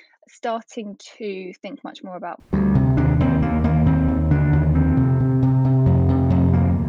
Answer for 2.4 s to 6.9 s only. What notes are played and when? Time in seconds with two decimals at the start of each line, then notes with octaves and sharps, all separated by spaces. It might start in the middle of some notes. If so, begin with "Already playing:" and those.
2.53 D2 G3
2.75 C3
2.97 D#2 D4
3.20 D#2 C4
3.42 D#2 A#3
3.64 D#2 A#3
3.86 D#2 C4
4.08 D#2
4.31 D3 D4
4.53 D#2
4.75 F2 C4
4.97 C3
5.20 C3
5.42 C3
5.65 C3
5.86 F2
6.09 C3
6.30 F2
6.52 D2 A#3